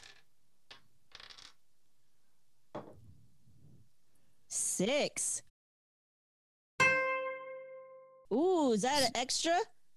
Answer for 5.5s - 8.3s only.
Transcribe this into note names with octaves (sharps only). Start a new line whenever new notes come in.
C5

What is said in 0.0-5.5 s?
Six.